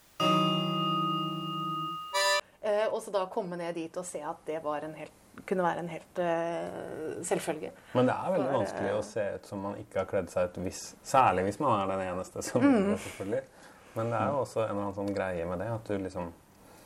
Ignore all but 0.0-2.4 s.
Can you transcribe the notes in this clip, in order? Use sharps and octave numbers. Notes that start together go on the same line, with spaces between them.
D#3 E3 F#3 D#4 D#6
G4 D5 B5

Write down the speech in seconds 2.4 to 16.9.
Eh, og så da komme ned dit og se at det var en helt, kunne være en helt uh, selvfølge. Men det er veldig For, vanskelig eh, å se ut som man ikke har kledd seg ut, hvis, særlig hvis man er den eneste som Mm. gjør det, selvfølgelig. Men det er jo også en eller annen sånn greie med det, at du liksom